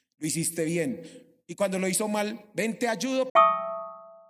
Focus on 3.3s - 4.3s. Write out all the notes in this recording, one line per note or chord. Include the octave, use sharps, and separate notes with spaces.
E5 G5 A5 C#6 D#6 E6